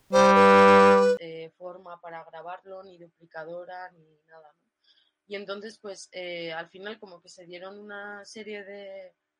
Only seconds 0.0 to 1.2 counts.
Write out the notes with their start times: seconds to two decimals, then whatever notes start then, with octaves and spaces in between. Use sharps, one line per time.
0.13 G3 C5
0.35 B4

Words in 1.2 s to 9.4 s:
eh, forma para grabarlo, ni duplicadora, ni nada. Y entonces, pues eh, al final como que se dieron una serie de,